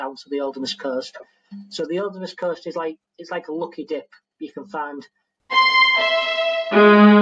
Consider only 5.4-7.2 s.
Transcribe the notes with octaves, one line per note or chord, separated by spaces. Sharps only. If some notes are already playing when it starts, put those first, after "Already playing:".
C6
E5
G#3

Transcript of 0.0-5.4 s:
down to the Holderness Coast. So the Holderness Coast is like it's like a lucky dip. You can find